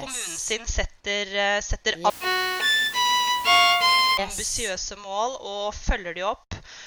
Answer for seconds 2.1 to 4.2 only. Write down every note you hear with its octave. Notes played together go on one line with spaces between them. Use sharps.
F#4
A6
B5
F5 C#6
C6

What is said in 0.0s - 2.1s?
kommunen sin setter, setter yes.